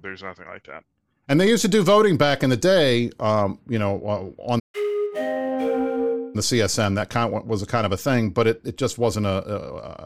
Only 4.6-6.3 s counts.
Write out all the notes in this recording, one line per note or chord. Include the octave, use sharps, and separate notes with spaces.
G#4
C4 D#5
A#4